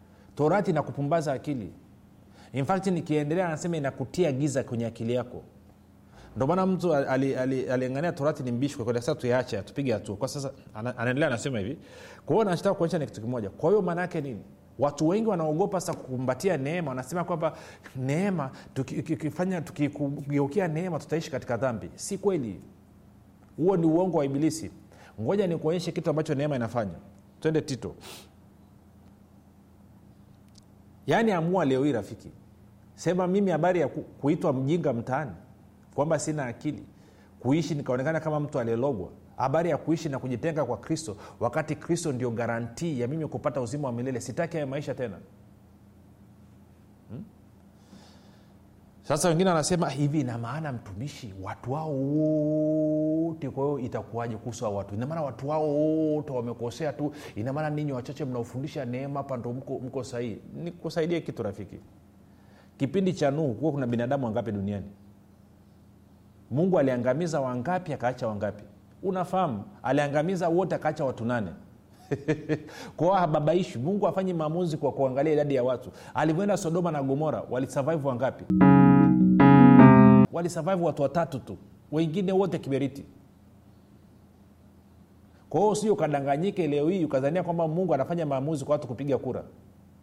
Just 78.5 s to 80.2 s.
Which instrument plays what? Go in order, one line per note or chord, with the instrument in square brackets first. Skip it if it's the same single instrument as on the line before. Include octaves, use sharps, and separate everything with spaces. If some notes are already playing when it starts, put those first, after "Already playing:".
Already playing: [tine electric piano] F#3 D#4
[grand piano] C#3 [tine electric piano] F#3
[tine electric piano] B3
D#4
F#3
[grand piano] C#3 [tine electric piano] B3
[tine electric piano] B3
[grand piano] C3 [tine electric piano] G#3
[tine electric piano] G#3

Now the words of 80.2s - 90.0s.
Walisurvive watu watatu tu. Wengine wote kiberiti kwa hiyo sio ukadanganyike leo hii ukazania kwamba mungu anafanya maamuzi kwa watu kupiga kura.